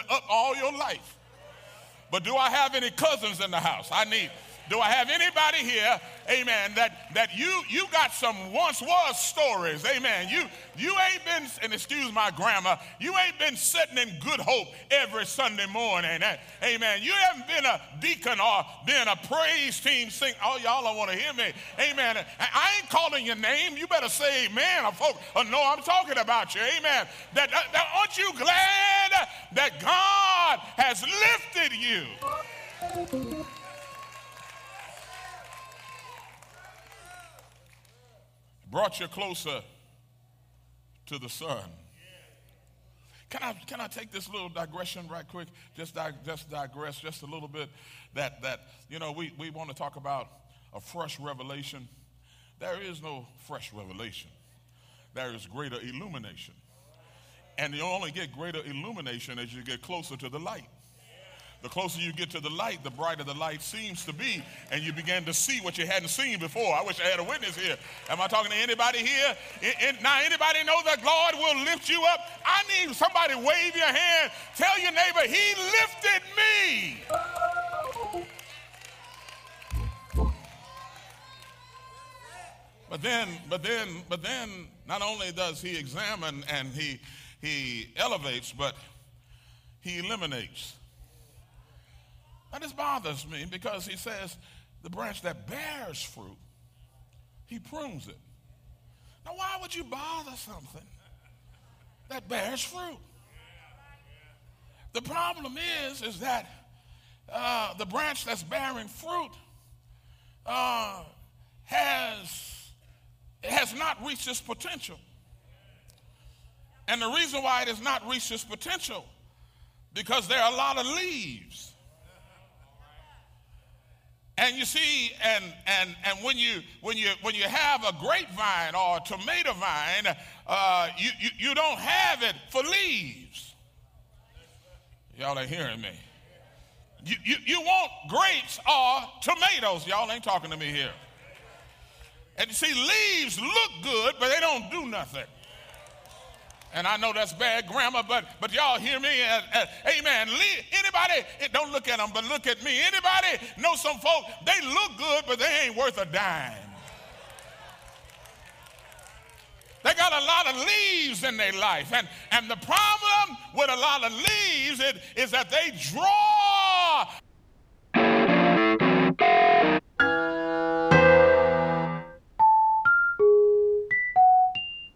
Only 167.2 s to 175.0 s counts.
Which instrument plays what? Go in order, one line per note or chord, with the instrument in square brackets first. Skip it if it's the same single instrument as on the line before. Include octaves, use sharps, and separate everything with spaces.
[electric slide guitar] A#3 E4 G4 A4 C#5
F3 A#3 C#4 D4 F4
E4 A4
E3 F#3 C4 F#4
G#4 F5 F#5
F#2 D#4 A#4
[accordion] E3 [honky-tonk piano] F6 G#6
[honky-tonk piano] E2 G6 B6 [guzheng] C5
[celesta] A5
F6
G#4
B6
F#5
F7